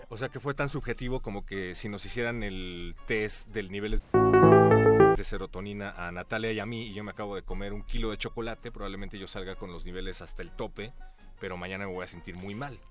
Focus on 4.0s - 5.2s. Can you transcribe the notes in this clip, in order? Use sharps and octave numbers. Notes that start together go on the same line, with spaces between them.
A1 F#4
F#4
A2 E3
G4
A1 A4
A4
E3 G4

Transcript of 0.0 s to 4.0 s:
O sea que fue tan subjetivo como que si nos hicieran el test del niveles